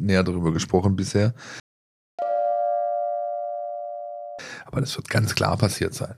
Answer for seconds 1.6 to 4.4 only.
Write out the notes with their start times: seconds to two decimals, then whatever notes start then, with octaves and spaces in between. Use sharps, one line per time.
2.19 D5 F5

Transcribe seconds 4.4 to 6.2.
aber das wird ganz klar passiert sein.